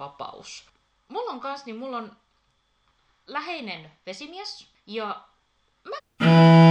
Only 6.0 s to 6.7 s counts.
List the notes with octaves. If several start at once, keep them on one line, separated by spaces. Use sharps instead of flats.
E3